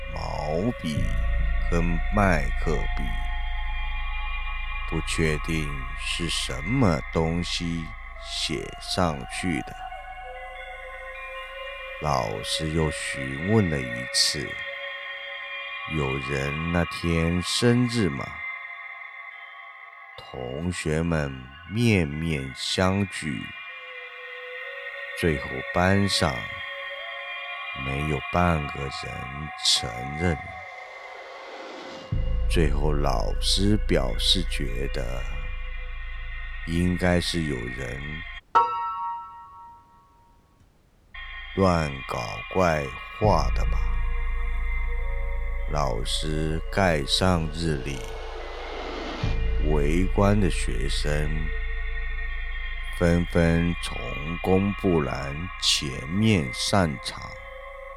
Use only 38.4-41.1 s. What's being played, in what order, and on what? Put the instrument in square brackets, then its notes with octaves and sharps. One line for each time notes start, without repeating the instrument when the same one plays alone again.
[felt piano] A#5 C#6 E6